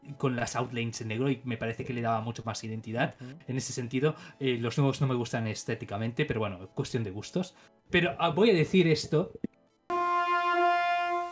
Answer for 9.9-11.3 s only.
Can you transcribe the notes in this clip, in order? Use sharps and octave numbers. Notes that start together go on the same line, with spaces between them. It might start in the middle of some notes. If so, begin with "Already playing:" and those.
Already playing: F4
F4